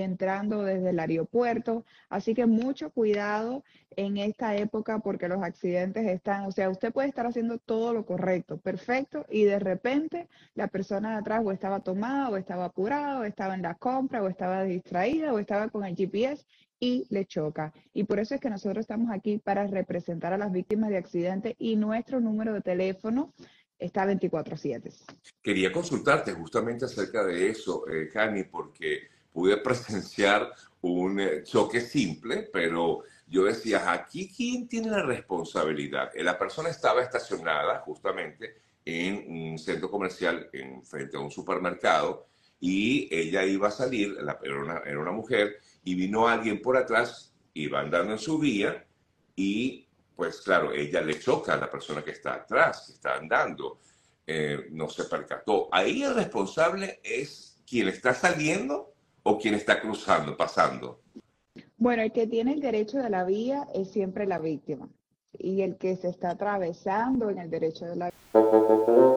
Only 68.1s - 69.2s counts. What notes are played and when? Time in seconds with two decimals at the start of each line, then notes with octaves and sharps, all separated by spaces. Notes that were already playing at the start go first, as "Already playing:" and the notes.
68.35 A2
68.52 A2
68.69 A2
68.88 A#2
68.97 C3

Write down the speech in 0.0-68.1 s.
entrando desde el aeropuerto. Así que mucho cuidado en esta época porque los accidentes están, o sea, usted puede estar haciendo todo lo correcto, perfecto, y de repente la persona de atrás o estaba tomada, o estaba apurada, o estaba en la compra, o estaba distraída, o estaba con el GPS y le choca. Y por eso es que nosotros estamos aquí para representar a las víctimas de accidentes y nuestro número de teléfono está 24/7. Quería consultarte justamente acerca de eso, eh, porque pude presenciar un eh, choque simple, pero yo decía, aquí quién tiene la responsabilidad. Eh, la persona estaba estacionada justamente en un centro comercial en, frente a un supermercado y ella iba a salir, era, una, era una mujer, y vino alguien por atrás, iba andando en su vía y pues claro, ella le choca a la persona que está atrás, que está andando, eh, no se percató. Ahí el responsable es quien está saliendo o quien está cruzando, pasando. Bueno, el que tiene el derecho de la vía es siempre la víctima y el que se está atravesando en el derecho de la